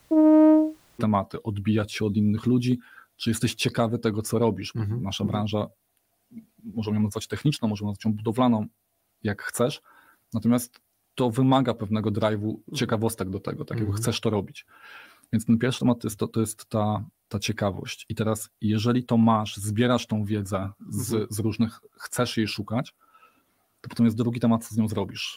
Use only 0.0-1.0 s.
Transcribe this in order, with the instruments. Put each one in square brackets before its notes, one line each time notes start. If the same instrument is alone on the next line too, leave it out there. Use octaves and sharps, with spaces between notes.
[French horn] D#4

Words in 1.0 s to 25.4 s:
tematy, odbijać się od innych ludzi, czy jesteś ciekawy tego, co robisz. Mhm. Nasza Mhm. branża, możemy ją nazwać techniczną, możemy nazwać ją budowlaną, jak chcesz, natomiast to wymaga pewnego drive'u, ciekawostek do tego, tak jakby Mhm. chcesz to robić. Więc ten pierwszy temat to jest, to, to jest ta, ta ciekawość. I teraz, jeżeli to masz, zbierasz tą wiedzę z, Mhm. z różnych, chcesz jej szukać, to potem jest drugi temat, co z nią zrobisz.